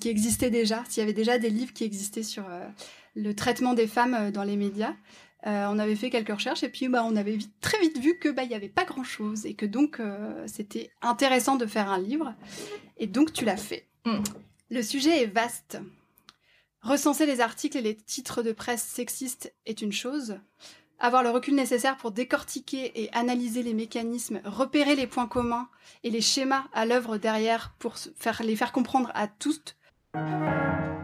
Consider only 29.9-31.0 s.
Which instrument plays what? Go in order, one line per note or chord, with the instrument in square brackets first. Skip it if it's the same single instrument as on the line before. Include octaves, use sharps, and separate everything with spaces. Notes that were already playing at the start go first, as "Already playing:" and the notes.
[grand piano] D#3 [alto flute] F#5
[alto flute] F#4
D#4
[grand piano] F#2 [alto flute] C#4
[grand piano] F#2